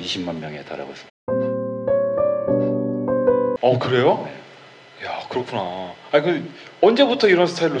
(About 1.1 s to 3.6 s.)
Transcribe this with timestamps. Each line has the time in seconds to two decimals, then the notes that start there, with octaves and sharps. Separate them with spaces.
1.28 A#2 G3 C4 C5
1.87 C#5
2.17 D5
2.47 B2 G3 B3 D4 C#5
3.08 C5
3.27 B4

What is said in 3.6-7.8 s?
어 그래요? 야 그렇구나. 아니 그 언제부터 이런 스타일로